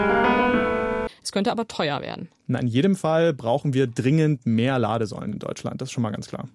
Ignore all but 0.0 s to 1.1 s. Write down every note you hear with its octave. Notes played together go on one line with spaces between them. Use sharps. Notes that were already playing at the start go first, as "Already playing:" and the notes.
Already playing: G3 G#3
A#3
B3
B3
A3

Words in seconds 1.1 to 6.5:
Es könnte aber teuer werden. Na, in jedem Fall brauchen wir dringend mehr Ladesäulen in Deutschland. Das ist schon mal ganz klar.